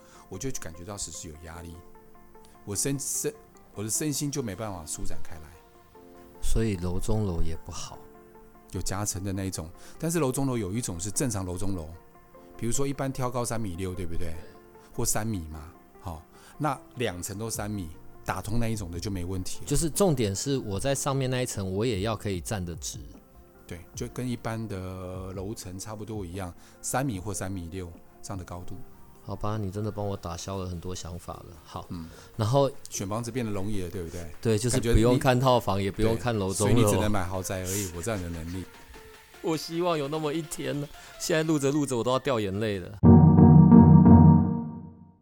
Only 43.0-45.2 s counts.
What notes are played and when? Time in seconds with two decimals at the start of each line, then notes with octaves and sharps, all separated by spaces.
43.03 F#2 D#3 F#3 A#3
43.37 F#2 D#3 F#3 A#3
43.71 F#2 D#3 F#3 A#3
44.05 F#2 D#3 F#3 A#3